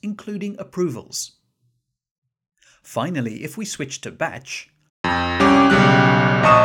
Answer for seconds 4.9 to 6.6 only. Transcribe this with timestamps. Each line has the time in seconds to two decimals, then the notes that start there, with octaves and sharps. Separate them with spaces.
5.04 F2
5.39 C2 G3 C#4 D6
5.70 B1 C#3 G3 F#6
6.43 A#1 D#5 A5 C#6 D#6 E7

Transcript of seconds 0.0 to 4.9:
including approvals. Finally, if we switch to batch,